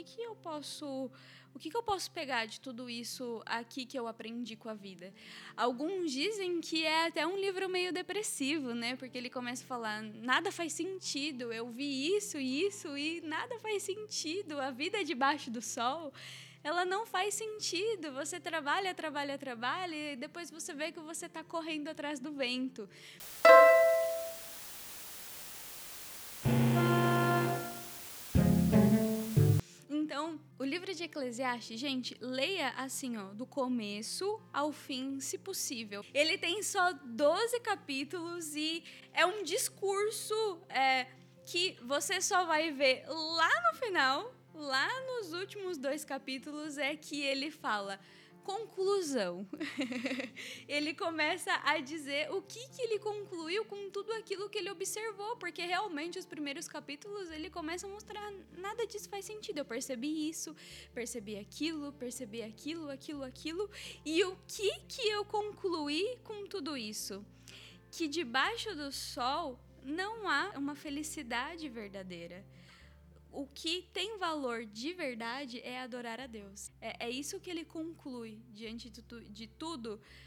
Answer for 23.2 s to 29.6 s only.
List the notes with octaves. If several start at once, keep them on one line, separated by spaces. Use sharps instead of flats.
C5 E5
C3 A#3
F4
E2 C#3 F3 G#3
C3 F#3 G#3 A3
A3
G#2 B2 D3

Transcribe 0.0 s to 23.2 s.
que eu posso o que, que, eu posso pegar de tudo isso aqui que eu aprendi com a vida? Alguns dizem que é até um livro meio depressivo, né? Porque ele começa a falar: nada faz sentido, eu vi isso e isso e nada faz sentido, a vida é debaixo do sol. Ela não faz sentido. Você trabalha, trabalha, trabalha e depois você vê que você está correndo atrás do vento.